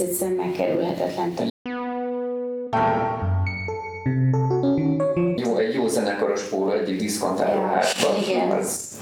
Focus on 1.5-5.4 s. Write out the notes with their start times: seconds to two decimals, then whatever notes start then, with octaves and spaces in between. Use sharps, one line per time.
1.66 B3
2.73 E1 C2 A#2 A3 A#4 G5
3.22 F#2
3.47 C#7
3.68 A4
4.06 C3
4.33 A4
4.50 F#4
4.63 C#4
4.77 D#3
5.00 C#5
5.17 F3